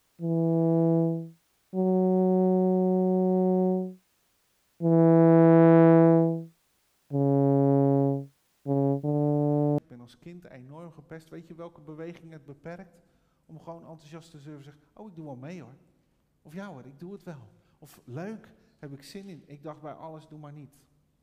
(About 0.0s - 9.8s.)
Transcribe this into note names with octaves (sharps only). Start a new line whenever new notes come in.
E3
F#3
E3
C#3
C#3
D3